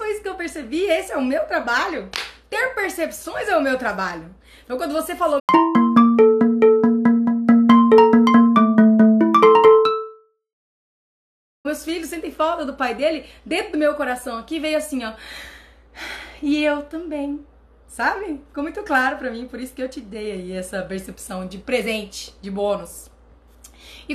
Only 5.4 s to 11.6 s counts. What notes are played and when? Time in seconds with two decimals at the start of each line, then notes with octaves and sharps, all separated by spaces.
5.49 C6
5.54 E4 A#5
5.75 A#3 C6
5.96 A#3 D6
6.19 A4
6.41 A#3
6.62 A4
6.84 A#3
7.05 A#3
7.27 A#3
7.49 A#3
7.69 A#3 C6
7.92 A4
7.98 A#5
8.13 A#3
8.27 C6
8.34 A#3
8.56 A3 D6
8.78 A3
8.99 A3
9.21 E4
9.35 D6
9.43 A4 C6
9.55 A#5
9.64 A4 C6
9.85 E6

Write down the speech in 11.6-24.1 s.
meus filhos sentem falta do pai dele, dentro do meu coração aqui veio assim, ó. E eu também. Sabe? Ficou muito claro para mim, por isso que eu te dei aí essa percepção de presente, de bônus. E